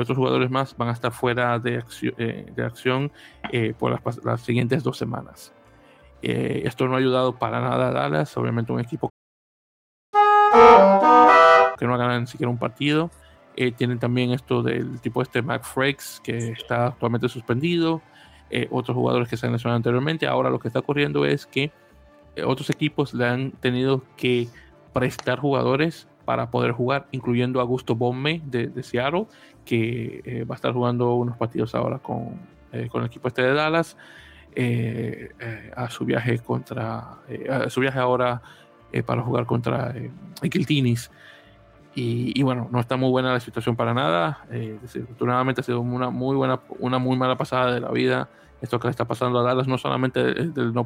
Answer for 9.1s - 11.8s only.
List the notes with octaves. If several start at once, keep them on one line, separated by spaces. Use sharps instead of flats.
G#4
A#3 B3 A4 A#4
G3
B3 D#4
G4 B4 D#5 E5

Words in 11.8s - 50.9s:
que no ha ganado ni siquiera un partido. tienen también esto del tipo este Mac Frakes, que está actualmente suspendido. otros jugadores que se han lesionado anteriormente. Ahora lo que está ocurriendo es que otros equipos le han tenido que prestar jugadores para poder jugar, incluyendo a Augusto Bomme de, Seattle, que eh, va a estar jugando unos partidos ahora con, eh, con el equipo este de Dallas, eh, a su viaje contra, su viaje ahora para jugar contra Kiltinis. Y, bueno, no está muy buena la situación para nada. desafortunadamente ha sido una muy buena, una muy mala pasada de la vida esto que le está pasando a Dallas, no solamente del no